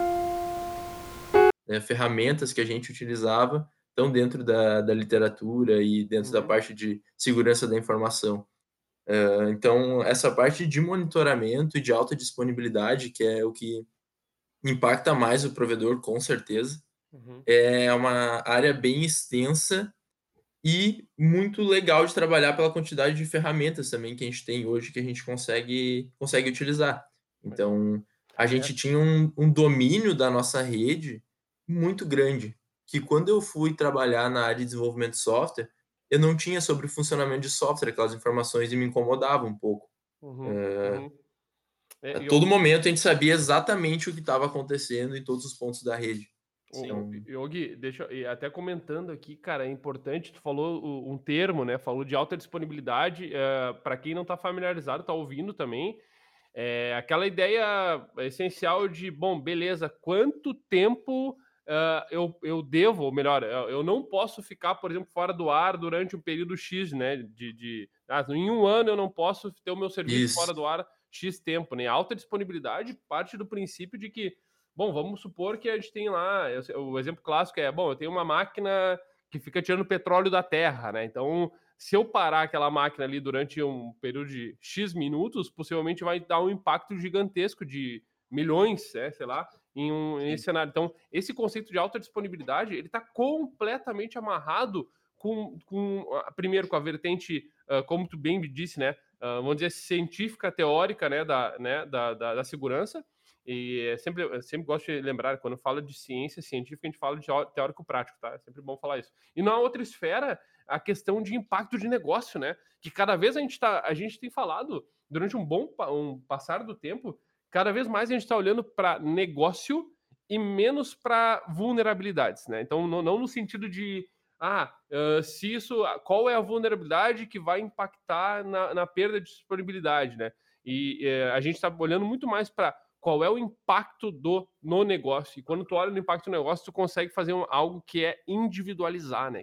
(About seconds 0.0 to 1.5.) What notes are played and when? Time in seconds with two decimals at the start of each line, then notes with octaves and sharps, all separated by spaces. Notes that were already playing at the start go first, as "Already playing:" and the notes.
Already playing: F4
1.34 F#4 G#4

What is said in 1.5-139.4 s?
né, ferramentas que a gente utilizava, estão dentro da, da literatura e dentro uhum. da parte de segurança da informação. Uh, então, essa parte de monitoramento e de alta disponibilidade, que é o que impacta mais o provedor, com certeza, uhum. é uma área bem extensa e muito legal de trabalhar pela quantidade de ferramentas também que a gente tem hoje que a gente consegue, consegue utilizar. Então, a é. gente tinha um, um domínio da nossa rede muito grande, que quando eu fui trabalhar na área de desenvolvimento de software, eu não tinha sobre o funcionamento de software aquelas informações e me incomodava um pouco. Uhum, é, uhum. É, a todo eu... momento a gente sabia exatamente o que estava acontecendo em todos os pontos da rede. Então... Yogi, deixa até comentando aqui, cara, é importante, tu falou um termo, né? Falou de alta disponibilidade. É, Para quem não está familiarizado, está ouvindo também. É, aquela ideia essencial de, bom, beleza, quanto tempo uh, eu, eu devo, ou melhor, eu não posso ficar, por exemplo, fora do ar durante um período X, né? De, de ah, em um ano eu não posso ter o meu serviço Isso. fora do ar X tempo, né? alta disponibilidade parte do princípio de que, bom, vamos supor que a gente tem lá, o exemplo clássico é, bom, eu tenho uma máquina que fica tirando petróleo da terra, né? Então, se eu parar aquela máquina ali durante um período de X minutos, possivelmente vai dar um impacto gigantesco de milhões, é, sei lá, em um em cenário. Então, esse conceito de alta disponibilidade, ele está completamente amarrado com, com, primeiro, com a vertente, uh, como tu bem me disse, né, uh, vamos dizer, científica, teórica, né, da, né, da, da, da segurança, e é sempre, eu sempre gosto de lembrar, quando fala de ciência científica, a gente fala de teórico-prático, tá? É sempre bom falar isso. E na outra esfera, a questão de impacto de negócio, né? Que cada vez a gente, tá, a gente tem falado, durante um bom um passar do tempo, cada vez mais a gente está olhando para negócio e menos para vulnerabilidades, né? Então, não, não, no sentido de, ah, uh, se isso, qual é a vulnerabilidade que vai impactar na, na perda de disponibilidade, né? E uh, a gente está olhando muito mais para qual é o impacto do no negócio. E quando tu olha no impacto do negócio, tu consegue fazer um, algo que é individualizar, né?